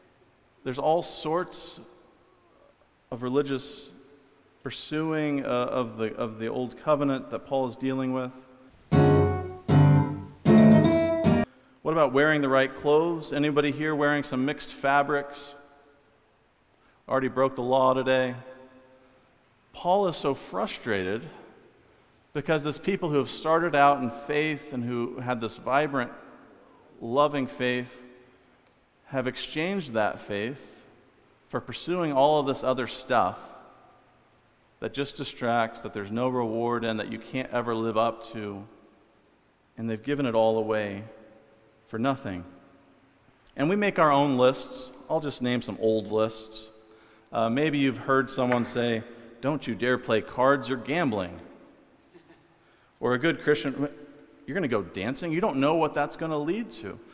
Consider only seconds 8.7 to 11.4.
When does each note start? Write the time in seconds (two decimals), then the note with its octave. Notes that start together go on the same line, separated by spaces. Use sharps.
8.92 F#2 D3 F3 G#3 C#4 F#4
9.68 G2 D3 G3 C4
10.45 G#2 D#3 F#3 A3 F4
10.58 E4
10.71 D#4
10.84 E4
11.24 D#3 G3 A#3